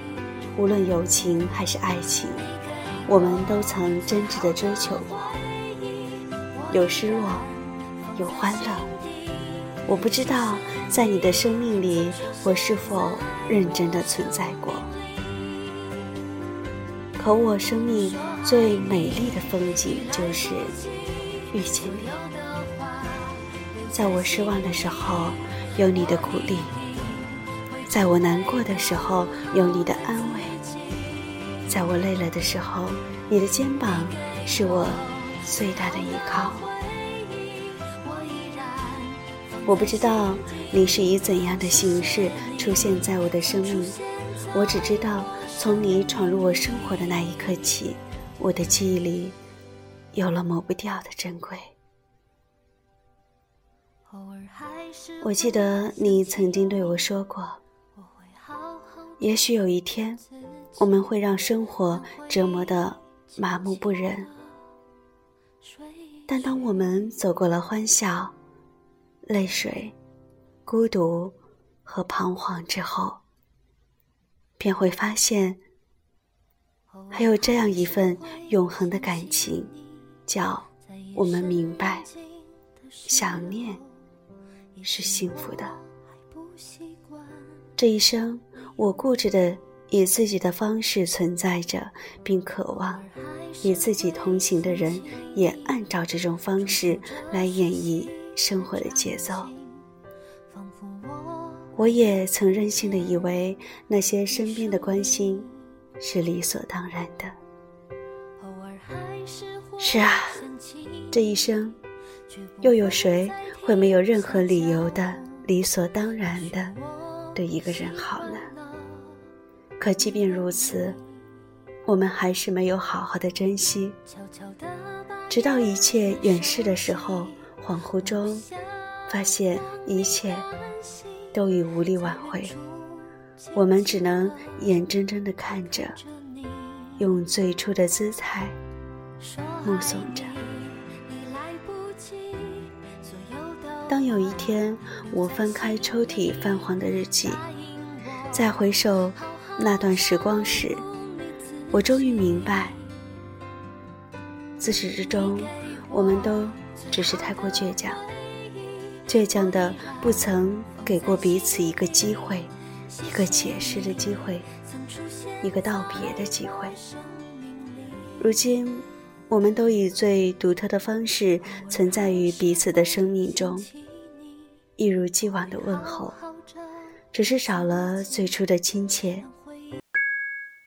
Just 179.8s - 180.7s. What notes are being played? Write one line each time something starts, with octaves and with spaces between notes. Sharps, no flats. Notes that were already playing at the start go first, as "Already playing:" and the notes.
G#6 C#7